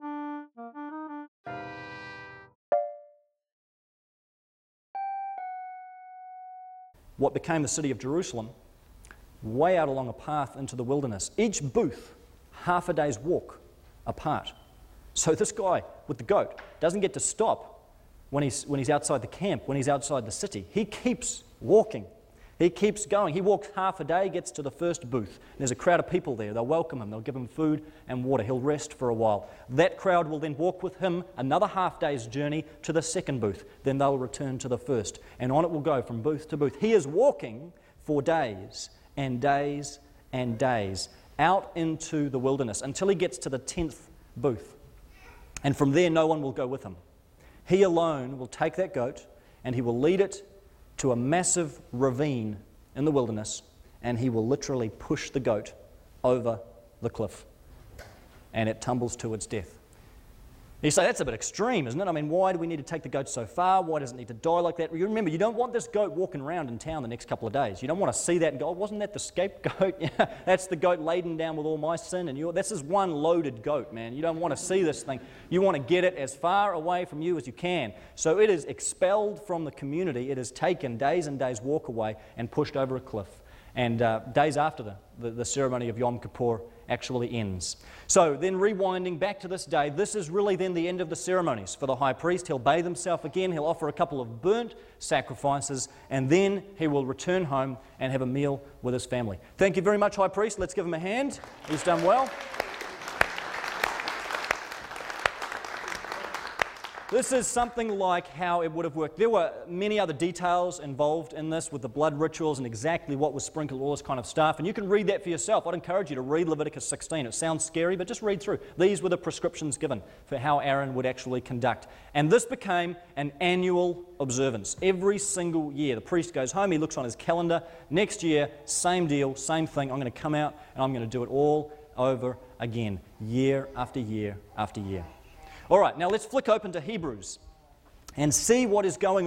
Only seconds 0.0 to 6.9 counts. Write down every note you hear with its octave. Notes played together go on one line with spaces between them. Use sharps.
D4
A#3
D4
D#4
D4
E1 G#2 C3 G4 B4 F5
D5 F5
G5
F#5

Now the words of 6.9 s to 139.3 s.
what became the city of Jerusalem, way out along a path into the wilderness. Each booth, half a day's walk apart. So this guy with the goat doesn't get to stop when he's, when he's outside the camp, when he's outside the city. He keeps walking he keeps going. He walks half a day, gets to the first booth. There's a crowd of people there. They'll welcome him, they'll give him food and water. He'll rest for a while. That crowd will then walk with him another half day's journey to the second booth. Then they'll return to the first. And on it will go from booth to booth. He is walking for days and days and days out into the wilderness until he gets to the 10th booth. And from there, no one will go with him. He alone will take that goat and he will lead it to a massive ravine in the wilderness, and he will literally push the goat over the cliff, and it tumbles to its death. You say, that's a bit extreme, isn't it? I mean, why do we need to take the goat so far? Why does it need to die like that? You remember, you don't want this goat walking around in town the next couple of days. You don't want to see that and go, oh, wasn't that the scapegoat? that's the goat laden down with all my sin. And you this is one loaded goat, man. You don't want to see this thing. You want to get it as far away from you as you can. So it is expelled from the community. It is taken days and days walk away and pushed over a cliff. And uh, days after the, the, the ceremony of Yom Kippur, actually ends. So, then rewinding back to this day, this is really then the end of the ceremonies for the high priest. He'll bathe himself again, he'll offer a couple of burnt sacrifices, and then he will return home and have a meal with his family. Thank you very much, high priest. Let's give him a hand. He's done well. This is something like how it would have worked. There were many other details involved in this with the blood rituals and exactly what was sprinkled, all this kind of stuff. And you can read that for yourself. I'd encourage you to read Leviticus 16. It sounds scary, but just read through. These were the prescriptions given for how Aaron would actually conduct. And this became an annual observance. Every single year, the priest goes home, he looks on his calendar. Next year, same deal, same thing. I'm going to come out and I'm going to do it all over again, year after year after year. All right, now let's flick open to Hebrews and see what is going